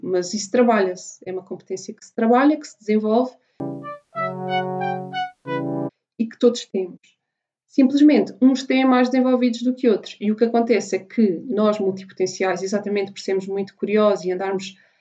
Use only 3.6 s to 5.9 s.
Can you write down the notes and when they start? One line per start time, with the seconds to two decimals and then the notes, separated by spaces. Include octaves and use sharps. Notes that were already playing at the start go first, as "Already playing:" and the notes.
Already playing: C#3 E3 G3
3.83 D5
4.16 C#3 F#3 E5
4.48 F#5
4.81 G5
5.13 F#5
5.46 C#3 E3 G3 B4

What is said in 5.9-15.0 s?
e que todos temos. Simplesmente, uns têm mais desenvolvidos do que outros. E o que acontece é que nós, multipotenciais, exatamente por sermos muito curiosos e andarmos